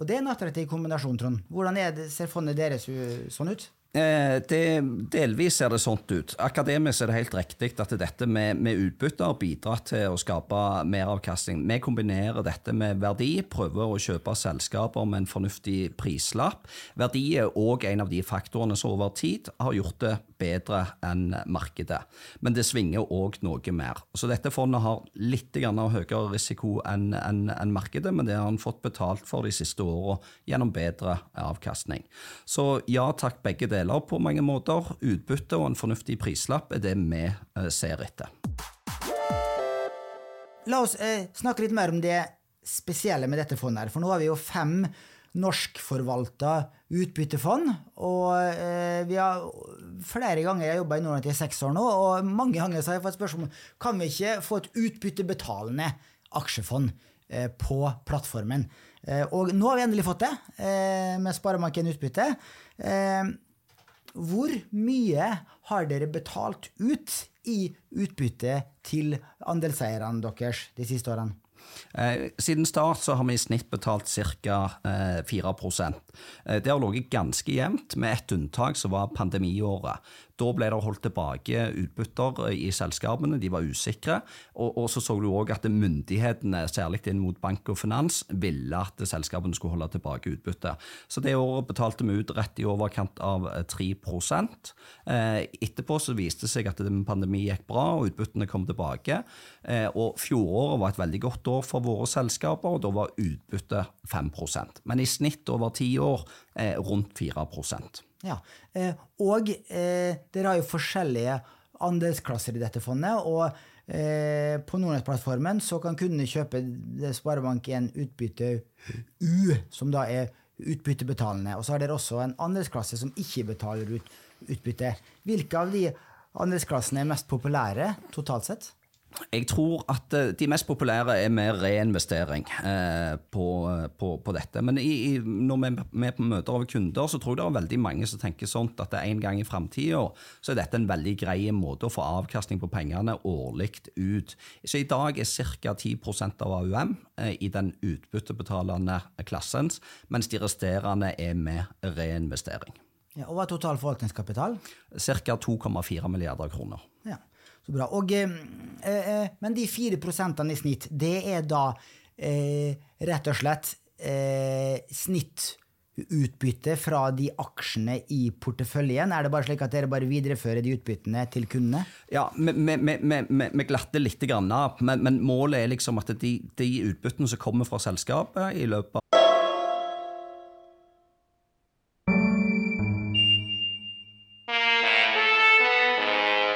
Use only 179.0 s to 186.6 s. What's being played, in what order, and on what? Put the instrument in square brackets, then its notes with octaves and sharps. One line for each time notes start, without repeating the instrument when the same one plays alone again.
[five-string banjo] F4 C#5 E5
[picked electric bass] F#3 G3 A3 [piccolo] D7
[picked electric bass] G#2
[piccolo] F7
[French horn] A#3
A2
A4
B3
G#2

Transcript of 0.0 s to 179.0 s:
Og det er en attraktiv kombinasjon, Trond. Hvordan det, ser fondet deres sånn ut? Eh, det, delvis ser det sånt ut. Akademisk er det helt riktig at dette med, med utbytter bidrar til å skape meravkastning. Vi kombinerer dette med verdi, prøver å kjøpe selskaper med en fornuftig prislapp. Verdi er òg en av de faktorene som over tid har gjort det bedre enn markedet. Men det svinger òg noe mer. Så dette fondet har litt høyere risiko enn en, en markedet, men det har han fått betalt for de siste åra gjennom bedre avkastning. Så ja takk, begge deler deler på mange måter. Utbytte og en fornuftig prislapp er det vi eh, ser etter. La oss eh, snakke litt mer om det spesielle med dette fondet. her, For nå har vi jo fem norskforvalta utbyttefond. Og eh, vi har flere ganger jeg har jobba i Norden i seks år nå, og mange ganger har jeg fått spørsmål kan vi ikke få et utbyttebetalende aksjefond eh, på plattformen. Eh, og nå har vi endelig fått det, eh, med Sparebanken Utbytte. Hvor mye har dere betalt ut i utbytte til andelseierne deres de siste årene? Eh, siden start så har vi i snitt betalt ca. Eh, 4 eh, Det har ligget ganske jevnt, med ett unntak, som var pandemiåret. Da ble det holdt tilbake utbytter i selskapene, de var usikre. Og, så så du òg at myndighetene, særlig inn mot bank og finans, ville at selskapene skulle holde tilbake utbytte. Så det året betalte vi ut rett i overkant av 3% eh, Etterpå så viste det seg at pandemi gikk bra, og utbyttene kom tilbake. Eh, og fjoråret var et veldig godt år for våre selskaper, og da var utbyttet 5% Men i snitt over ti år eh, rundt 4% ja, eh, og eh, dere har jo forskjellige andelsklasser i dette fondet. og eh, På Nordnett-plattformen så kan kundene kjøpe Sparebank1 utbytte U, som da er utbyttebetalende. Og så har dere også en andelsklasse som ikke betaler ut utbytte. Hvilke av de andelsklassene er mest populære totalt sett? Jeg tror at eh, de mest populære er med reinvestering eh, på, på, på, dette. Men i, i, når vi er på møter av kunder, så tror jeg det er veldig mange som tenker sånn at en gang i framtida så er dette en veldig grei måte å få avkastning på pengene årlig ut. Så i dag er ca. 10% av AUM eh, i den utbyttebetalende klassen, mens de resterende er med reinvestering. Ja, og hva er total forvaltningskapital? Ca. 2,4 milliarder kroner. Ja. Så bra. Og, eh, eh, men de fire prosentene i snitt, det er da eh, rett og slett eh, snittutbytte fra de aksjene i porteføljen? Er det bare slik at dere bare viderefører de utbyttene til kundene? Ja, vi glatter litt, grann, men, men, målet er liksom at de, de, utbyttene som kommer fra selskapet i løpet